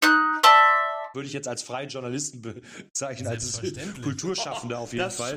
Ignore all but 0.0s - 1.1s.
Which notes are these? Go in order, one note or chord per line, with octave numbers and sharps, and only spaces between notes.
D#4 F#6
D5 E5 A5 C6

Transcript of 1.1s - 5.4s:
würde ich jetzt als freie Journalisten bezeichnen, als Kulturschaffende auf jeden das Fall.